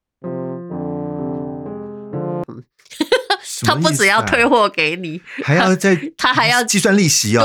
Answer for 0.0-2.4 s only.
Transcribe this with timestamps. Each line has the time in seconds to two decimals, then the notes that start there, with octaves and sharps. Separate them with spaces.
0.23 C3 F3
0.71 F2 D3
1.19 C3
1.66 G#3
2.13 D3 F3